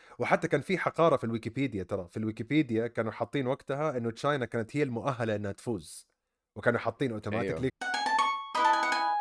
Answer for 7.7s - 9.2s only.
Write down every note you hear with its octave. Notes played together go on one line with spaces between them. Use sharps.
F#5
G#5
A5
C#6
E4 B4 D#5 B5
A5
G#5
F#5
G#5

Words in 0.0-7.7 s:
وحتى كان في حقارة في الويكيبيديا ترى. في الويكيبيديا كانوا حاطين وقتها إنه China كانت هي المؤهلة إنها تفوز. وكانوا حاطين automatically أيوه.